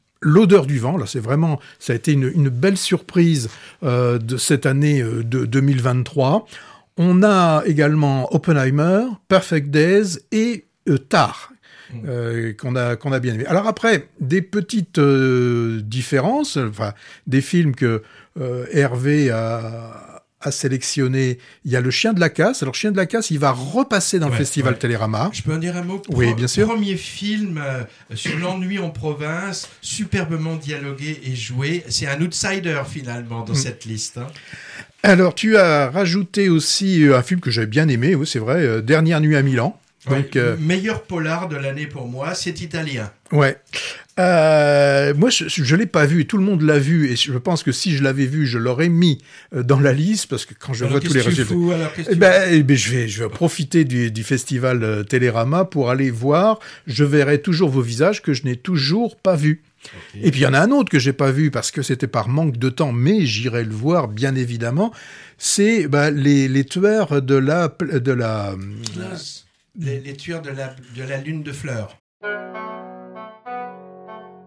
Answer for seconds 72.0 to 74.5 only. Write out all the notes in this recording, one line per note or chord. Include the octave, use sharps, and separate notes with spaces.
B2 F#3 G#3
A3
A3
F#2 C#3 F#3 B3
A3